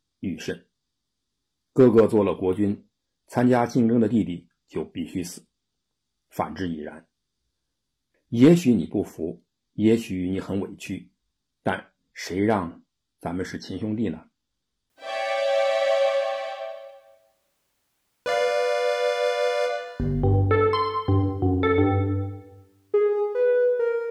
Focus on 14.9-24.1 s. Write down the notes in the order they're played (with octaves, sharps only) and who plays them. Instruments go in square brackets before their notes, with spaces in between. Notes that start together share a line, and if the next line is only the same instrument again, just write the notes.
[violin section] C#5 D5 E5 G5
[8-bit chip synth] B4 D5 F5
[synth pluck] G1
G2
A4
C6
G2
F#2
A4
G2
[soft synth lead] G#4
B4
A#4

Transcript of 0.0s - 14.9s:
愈甚。哥哥做了国君，参加竞争的弟弟就必须死；反之亦然。也许你不服，也许你很委屈，但谁让咱们是亲兄弟呢？